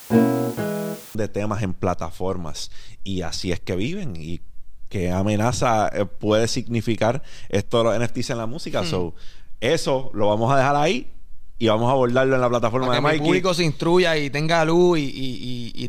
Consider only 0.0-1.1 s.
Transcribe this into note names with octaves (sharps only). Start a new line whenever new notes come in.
B2 A#3 C#4 E4
E3 G#3